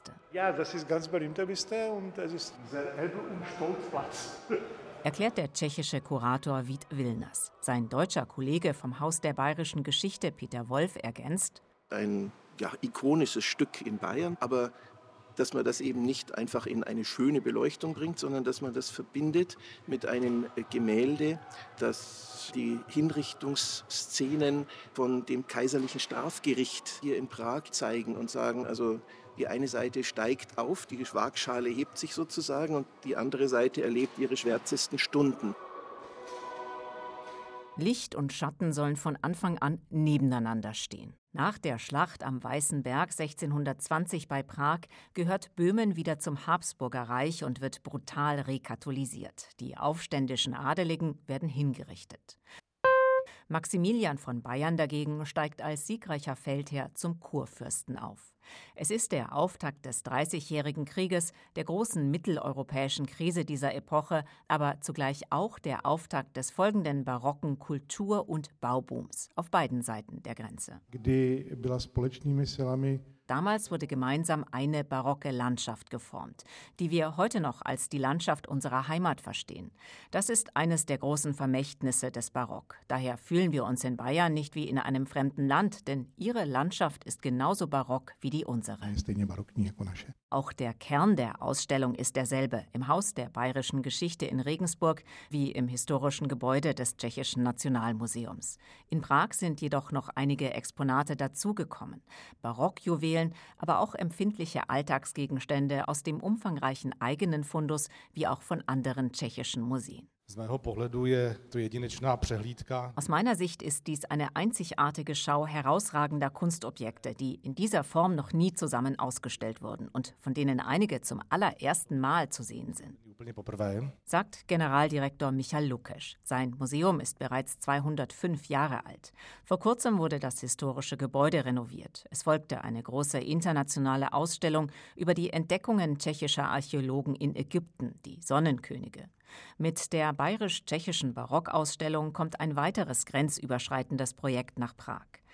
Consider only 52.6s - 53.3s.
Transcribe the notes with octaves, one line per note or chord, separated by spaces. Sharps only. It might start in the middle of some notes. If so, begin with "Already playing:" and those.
C5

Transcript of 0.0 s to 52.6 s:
Ja, das ist ganz berühmte Büste und das ist der Elbe- und Stolzplatz. erklärt der tschechische Kurator Wied Wilners. Sein deutscher Kollege vom Haus der bayerischen Geschichte Peter Wolf ergänzt: Ein ja, ikonisches Stück in Bayern, aber dass man das eben nicht einfach in eine schöne Beleuchtung bringt, sondern dass man das verbindet mit einem Gemälde, das die Hinrichtungsszenen von dem kaiserlichen Strafgericht hier in Prag zeigen und sagen, also die eine Seite steigt auf, die Waagschale hebt sich sozusagen und die andere Seite erlebt ihre schwärzesten Stunden. Licht und Schatten sollen von Anfang an nebeneinander stehen. Nach der Schlacht am Weißen Berg 1620 bei Prag gehört Böhmen wieder zum Habsburger Reich und wird brutal rekatholisiert. Die aufständischen Adeligen werden hingerichtet.